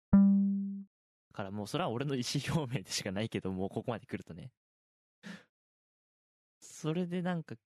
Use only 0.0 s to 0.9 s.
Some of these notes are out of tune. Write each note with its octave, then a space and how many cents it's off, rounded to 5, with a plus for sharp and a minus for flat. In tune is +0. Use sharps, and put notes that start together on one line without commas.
G3 +15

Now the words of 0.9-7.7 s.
からもうそれは俺の意思表明でしかないけど、もうここまで来るとね。それでなんか、